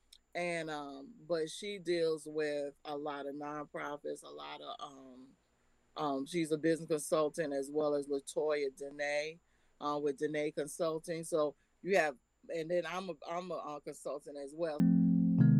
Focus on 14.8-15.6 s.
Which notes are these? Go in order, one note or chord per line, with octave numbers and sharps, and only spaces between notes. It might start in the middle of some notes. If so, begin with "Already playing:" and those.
Already playing: F3 A3 C4
C3 D#3 G#3 B3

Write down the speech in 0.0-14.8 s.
and um but she deals with a lot of nonprofits a lot of um um she's a business consultant as well as latoya dene uh, with dene consulting. So you have and then i'm a i'm a, a consultant as well.